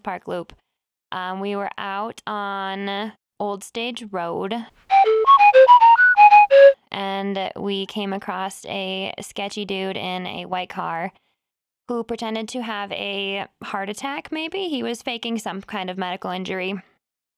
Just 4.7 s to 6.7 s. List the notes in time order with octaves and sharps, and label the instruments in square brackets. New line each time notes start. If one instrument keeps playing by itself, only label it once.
[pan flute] G5
A4
C#6
G#5
C5
B5
A#5
F#6
G#5
G#5
C#5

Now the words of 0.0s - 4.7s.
Park loop. Um, we were out on Old Stage Road,